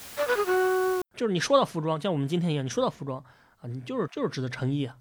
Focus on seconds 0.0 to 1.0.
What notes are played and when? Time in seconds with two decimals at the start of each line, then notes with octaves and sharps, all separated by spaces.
0.18 D5
0.28 B4
0.37 G#4
0.46 F#4